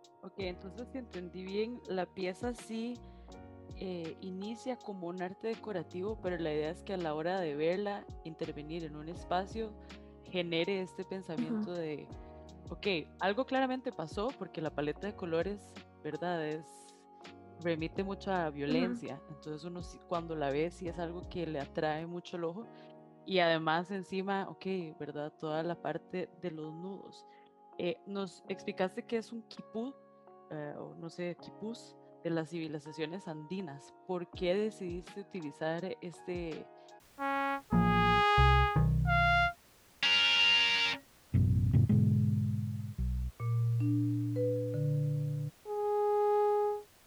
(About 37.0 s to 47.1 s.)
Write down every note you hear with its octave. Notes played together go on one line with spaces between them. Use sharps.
C#4
A1 F3 A#3 G#4
C2
B1 D#3
F5
C#4 A#4
A1 F#2 B2
F2 A2 C#3
G#2 B2 D3 G#3
B1
A#2
D4
B4
D3
G#4